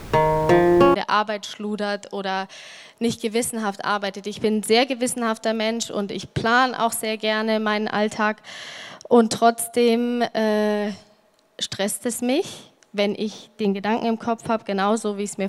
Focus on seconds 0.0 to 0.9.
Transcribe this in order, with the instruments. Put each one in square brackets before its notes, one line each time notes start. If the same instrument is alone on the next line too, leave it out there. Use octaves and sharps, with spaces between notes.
[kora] D#3
F3
C#4